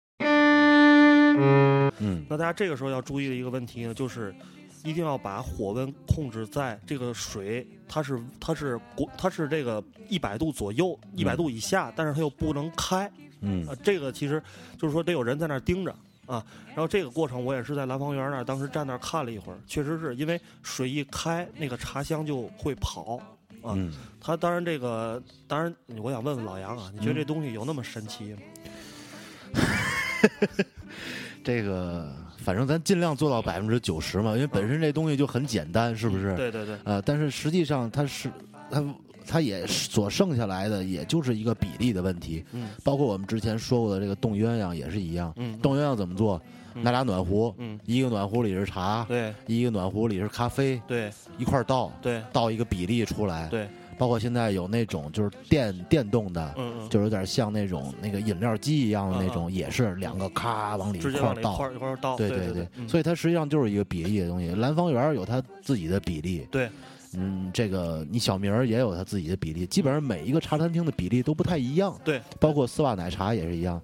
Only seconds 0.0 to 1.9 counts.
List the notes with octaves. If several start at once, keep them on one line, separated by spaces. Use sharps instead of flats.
D4
C#3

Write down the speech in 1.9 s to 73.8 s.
嗯那大家这个时候要注意的一个问题呢，就是一定要把火温控制在这个水，它是它是国它是这个一百度左右，一百度以下，但是它又不能开嗯啊。这个其实就是说得有人在那儿盯着。啊，然后这个过程我也是在兰芳园那儿，当时站那儿看了一会儿，确实是因为水一开，那个茶香就会跑啊。嗯，它当然这个，当然我想问问老杨啊，你觉得这东西有那么神奇吗？这个反正咱尽量做到百分之九十嘛，因为本身这东西就很简单，是不是？对对对，呃，但是实际上它是它它也所剩下来的，也就是一个比例的问题。嗯。包括我们之前说过的这个冻鸳鸯也是一样。嗯，冻鸳鸯怎么做？嗯。拿俩暖壶，嗯，一个暖壶里是茶，对。一个暖壶里是咖啡，对。一块倒，对。倒一个比例出来。对，包括现在有那种就是电电动的，嗯嗯，就有点像那种那个饮料机一样的那种，也是两个咔往里一块倒。一块一块倒，对对对，嗯。所以它实际上就是一个比例的东西。兰芳园有它自己的比例，对，嗯，这个你小名儿也有他自己的比例，基本上每一个茶餐厅的比例都不太一样。对，包括丝袜奶茶也是一样。